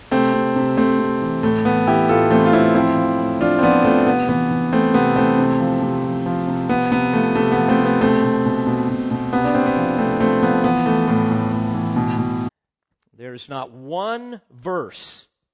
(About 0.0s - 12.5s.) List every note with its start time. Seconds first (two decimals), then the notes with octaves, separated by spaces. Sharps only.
0.11 C3 A3 C4
0.34 C3
0.56 C3
0.77 C3 A3 C4
0.99 C3
1.21 E3
1.43 A2 A3
1.65 E3 B3
1.87 E3 E4 G4
2.09 A2 F4 A4
2.30 E3 A3 C4
2.45 F4
2.53 A2 C4 E4
2.75 F3 C4 E4
2.97 F3
3.19 A2
3.40 F3 D4 F4
3.59 C4
3.62 F3 B3 D4
3.85 F3 A3 C4
4.06 C3 B3
4.29 E3 B3
4.50 E3
4.72 E3 A3 C4
4.94 C3 B3
5.16 E3 A3 C4
5.38 C3
5.60 F3
5.82 C3
6.04 F3
6.26 F3
6.47 C3
6.69 C3 B3
6.91 C3 B3
7.13 F3 A3
7.35 C3 A3
7.52 B3
7.58 F3
7.68 A3 C4
7.79 C3
7.85 B3
8.01 B2 A3 C4
8.23 B2
8.46 B2
8.67 B2
8.89 B2
9.11 B2
9.33 C3 B3
9.44 D4
9.54 C3 C4
9.66 B3
9.77 F3
9.98 C3 A3 C4
10.20 F3 A3 C4
10.42 F3 B3
10.64 E3 B3
10.86 E3 A3
11.08 A2 A3
11.31 A2
11.52 A2
11.74 E3
11.96 B2
12.18 B2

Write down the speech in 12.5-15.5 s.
There's not one verse,